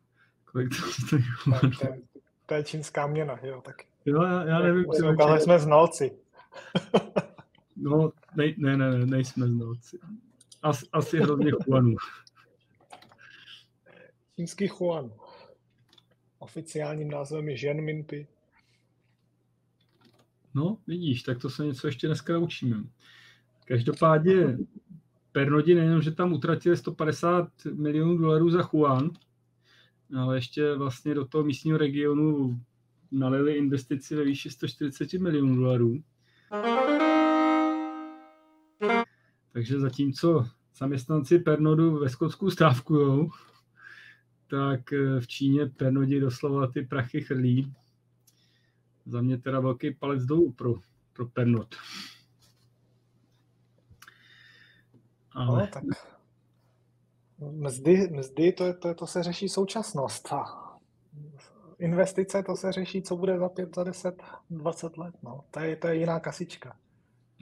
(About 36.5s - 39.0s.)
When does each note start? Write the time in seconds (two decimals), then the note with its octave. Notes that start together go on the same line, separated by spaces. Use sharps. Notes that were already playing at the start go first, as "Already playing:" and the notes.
36.52 G#3
36.64 A#3
36.76 C4
36.88 D4
37.00 C4 D#4
38.82 G#3
38.88 G3 A#3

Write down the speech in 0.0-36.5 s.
Kolik to stojí Juanu? To, to je čínská měna, jo, tak. Jo, já, já nevím. Jsme ukázali, jsme znalci. no, ne, ne, ne, nejsme znalci. As, asi hrozně Juanů. Čínský Juan. Oficiálním názvem je Zhen Minpi. No, vidíš, tak to se něco ještě dneska naučíme. Každopádně Pernodi nejenom, že tam utratili 150 milionů dolarů za Juan, ale ještě vlastně do toho místního regionu nalili investici ve výši 140 milionů dolarů.